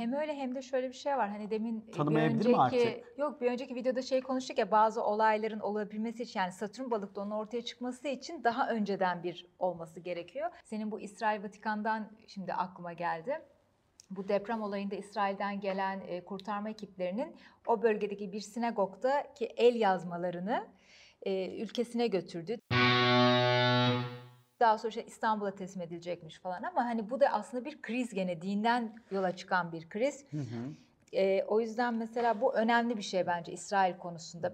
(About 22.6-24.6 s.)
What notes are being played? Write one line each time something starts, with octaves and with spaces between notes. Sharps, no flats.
B2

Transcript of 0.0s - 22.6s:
Hem öyle hem de şöyle bir şey var. Hani demin bir Tanımayabilir mi önceki artık? yok bir önceki videoda şey konuştuk ya bazı olayların olabilmesi için yani Satürn balıkta onun ortaya çıkması için daha önceden bir olması gerekiyor. Senin bu İsrail Vatikan'dan şimdi aklıma geldi. Bu deprem olayında İsrail'den gelen e, kurtarma ekiplerinin o bölgedeki bir sinagogda ki el yazmalarını e, ülkesine götürdü.